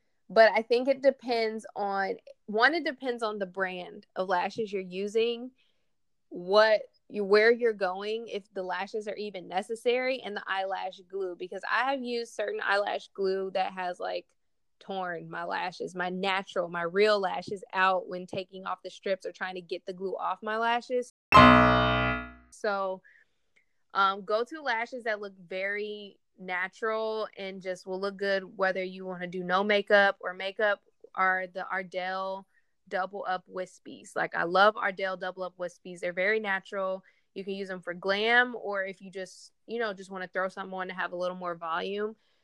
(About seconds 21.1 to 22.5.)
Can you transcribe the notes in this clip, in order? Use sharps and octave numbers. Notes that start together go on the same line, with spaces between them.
B1 C6 E7